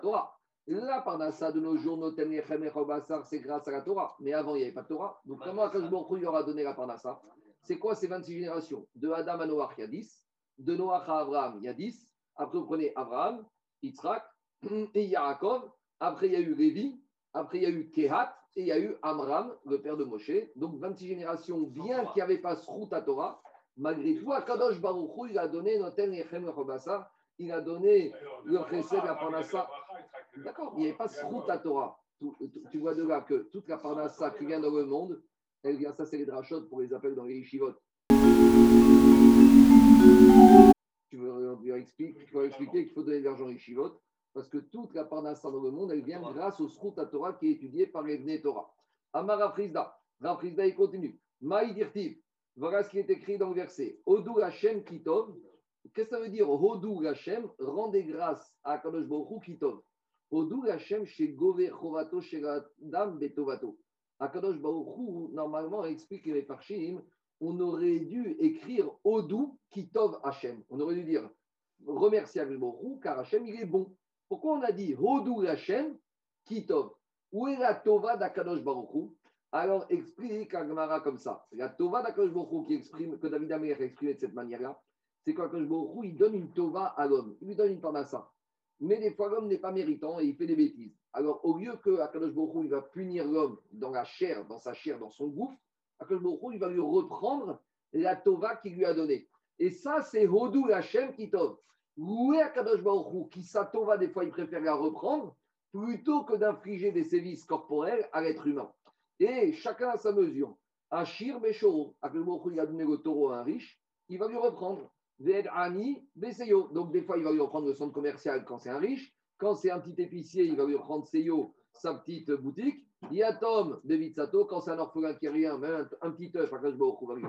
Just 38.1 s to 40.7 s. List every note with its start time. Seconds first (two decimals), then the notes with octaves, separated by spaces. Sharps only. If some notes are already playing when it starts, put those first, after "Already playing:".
Already playing: A#3 C#4 G#4 G#5
38.24 F4
38.53 A#3
38.82 C#4
39.12 A#3
39.41 C#4
39.71 A3
40.00 F#4
40.29 A3 G5
40.38 F#5
40.48 G4 G5
40.58 C#4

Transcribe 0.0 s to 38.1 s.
Torah. La Parnassa de nos jours, Noten c'est grâce à la Torah. Mais avant, il n'y avait pas de Torah. Donc, comment Akadosh Baruch Hu lui aura donné la Parnassa? C'est quoi ces 26 générations? De Adam à Noach, il y a 10. De Noach à Abraham, il y a 10. Après, vous prenez Abraham, Yitzhak et Yaakov. Après, il y a eu Lévi. Après, il y a eu Kehat et il y a eu Amram, le père de Moshe. Donc, 26 générations, bien qu'il n'y avait pas ce route à Torah, malgré tout, Akadosh Baruch Hu, il a donné Noten Yechem Lechobasa, il a donné le chesed, la parnassa. D'accord, il n'y avait pas ce route à Torah. Tu, tu- tu vois de là que toute la parnassa qui vient dans le monde, vient, ça c'est les drachot pour les appels dans les yeshivot.